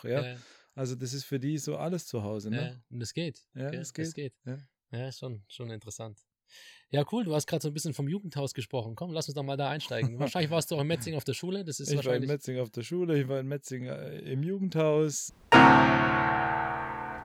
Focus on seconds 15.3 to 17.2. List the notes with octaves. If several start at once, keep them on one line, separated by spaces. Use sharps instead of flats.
D2 A2 C3 F#3 A#4 A#5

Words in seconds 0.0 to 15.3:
Ja, also das ist für die so alles zu Hause. Ne? ja. Und es geht. Ja, es geht. Es geht. Ja. Schon, schon interessant. Ja, cool. Du hast gerade so ein bisschen vom Jugendhaus gesprochen. Komm, lass uns doch mal da einsteigen. Wahrscheinlich warst du auch in Metzing auf der Schule. Das ist Ich war in wahrscheinlich. Metzing auf der Schule, ich war in Metzing äh, im Jugendhaus.